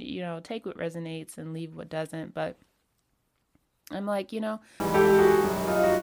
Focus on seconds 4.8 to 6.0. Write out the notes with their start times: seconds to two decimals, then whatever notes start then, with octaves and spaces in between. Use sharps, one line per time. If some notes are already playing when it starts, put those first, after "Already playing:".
Already playing: G#2 E3 G3
4.94 G4 A4
5.18 F#4 G#4
5.43 F#2 D#3 G3
5.67 D#4 F4
5.83 F#4